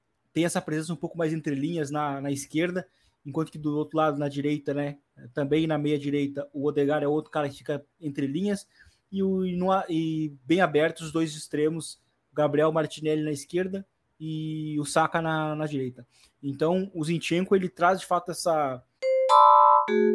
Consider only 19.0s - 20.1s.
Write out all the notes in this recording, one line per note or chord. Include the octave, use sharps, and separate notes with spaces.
C5
D5 A5 B5 C6 D6 E6
A3 F#4 G#4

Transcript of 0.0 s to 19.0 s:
tem essa presença um pouco mais entre linhas na, na esquerda, enquanto que do outro lado, na direita, né? Também na meia direita, o Odegar é outro cara que fica entre linhas, e, o, e, no, e bem abertos os dois extremos, Gabriel Martinelli na esquerda e o Saka na, na direita. Então, o Zinchenko ele traz de fato essa,